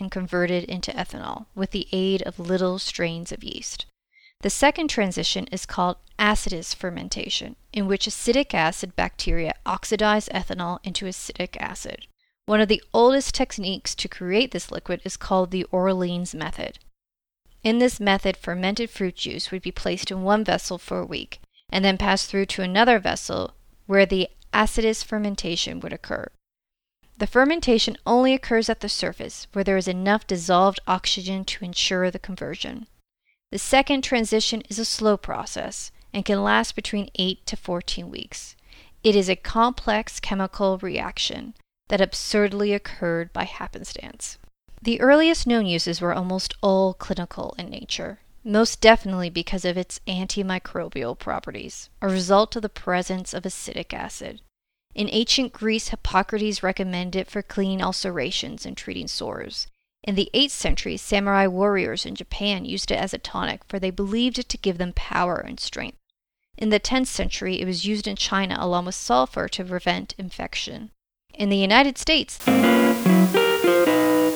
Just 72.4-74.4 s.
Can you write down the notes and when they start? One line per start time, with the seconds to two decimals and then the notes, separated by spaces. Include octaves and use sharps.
72.48 G#2 A#3 C4
72.63 A#3 C#4 F4 B4
73.06 F#3 E4
73.34 G4 A#4
73.64 F4 C5
73.87 D#4 B4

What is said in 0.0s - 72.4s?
and converted into ethanol with the aid of little strains of yeast. The second transition is called acetous fermentation, in which acetic acid bacteria oxidize ethanol into acetic acid. One of the oldest techniques to create this liquid is called the Orleans method. In this method, fermented fruit juice would be placed in one vessel for a week and then passed through to another vessel where the acetous fermentation would occur. The fermentation only occurs at the surface, where there is enough dissolved oxygen to ensure the conversion. The second transition is a slow process and can last between 8 to 14 weeks. It is a complex chemical reaction that absurdly occurred by happenstance. The earliest known uses were almost all clinical in nature, most definitely because of its antimicrobial properties, a result of the presence of acetic acid. In ancient Greece, Hippocrates recommended it for cleaning ulcerations and treating sores. In the 8th century, samurai warriors in Japan used it as a tonic, for they believed it to give them power and strength. In the 10th century, it was used in China along with sulfur to prevent infection. In the United States,